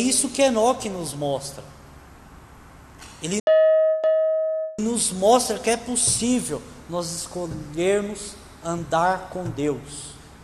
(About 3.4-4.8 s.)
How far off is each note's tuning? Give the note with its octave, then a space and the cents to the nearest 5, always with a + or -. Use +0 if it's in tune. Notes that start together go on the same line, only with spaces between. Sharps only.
D#5 +30
D#5 +35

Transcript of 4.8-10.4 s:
nos mostra que é possível nós escolhermos andar com Deus.